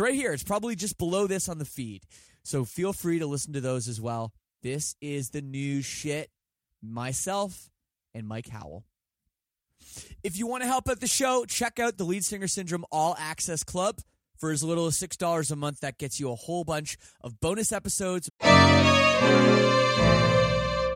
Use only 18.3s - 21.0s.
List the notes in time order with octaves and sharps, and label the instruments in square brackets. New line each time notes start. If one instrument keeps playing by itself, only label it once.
[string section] F#2 C#3 F#3 A#3 D#4 D5 E5
C#5 D#5
B2 G#3 C#4 C5 D5
B1 A2 E3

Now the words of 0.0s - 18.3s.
right here. It's probably just below this on the feed. So feel free to listen to those as well. This is the new shit. Myself and Mike Howell. If you want to help out the show, check out the Lead Singer Syndrome All Access Club. For as little as $6 a month, that gets you a whole bunch of bonus episodes,